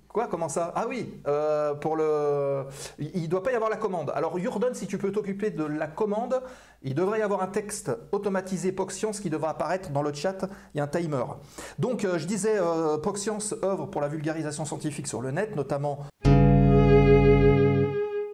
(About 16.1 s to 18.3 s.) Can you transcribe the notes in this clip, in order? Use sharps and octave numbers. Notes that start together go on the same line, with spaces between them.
G1 G2 C#3 G#4